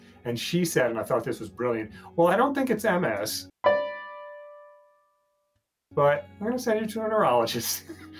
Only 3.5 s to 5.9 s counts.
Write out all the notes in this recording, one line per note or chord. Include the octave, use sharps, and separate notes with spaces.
D5 B5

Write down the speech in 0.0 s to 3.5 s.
And she said, and I thought this was brilliant, well, I don't think it's MS,